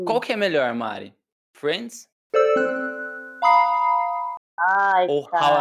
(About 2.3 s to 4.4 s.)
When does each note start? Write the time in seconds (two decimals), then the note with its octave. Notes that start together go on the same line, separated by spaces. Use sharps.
2.34 A4 C5 D5 E6
2.56 C4 F#6
3.42 F5 A#5 B5 D#6 C7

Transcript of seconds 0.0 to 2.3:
Qual que é melhor, Mari? Friends